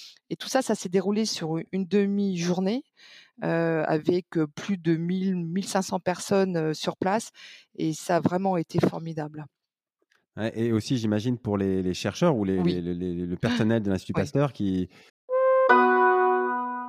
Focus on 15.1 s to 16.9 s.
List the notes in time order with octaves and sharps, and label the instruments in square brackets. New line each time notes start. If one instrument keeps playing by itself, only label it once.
[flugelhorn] C5
[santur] B3 B4 D#6 [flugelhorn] F#4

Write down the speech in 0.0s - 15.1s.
et tout ça, ça s'est déroulé sur une demi-journée euh, avec plus de 1000, 1500 personnes euh, sur place. Et ça a vraiment été formidable. Et aussi, j'imagine, pour les, chercheurs ou les, le personnel de l'Institut Pasteur qui,